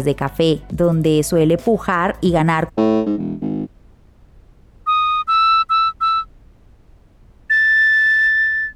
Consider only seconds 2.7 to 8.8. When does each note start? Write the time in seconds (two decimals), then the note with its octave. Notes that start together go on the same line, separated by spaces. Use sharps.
2.77 A2
3.06 G#2
3.17 E1
3.41 G#1
4.87 D#6
5.28 E6
5.70 E6
6.01 E6
7.50 A6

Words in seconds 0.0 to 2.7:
de café, donde suele pujar y ganar